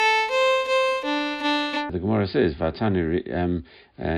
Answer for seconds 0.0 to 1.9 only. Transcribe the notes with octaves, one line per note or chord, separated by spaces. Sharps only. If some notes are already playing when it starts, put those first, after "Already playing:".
Already playing: A4
C5
C5
D4
D4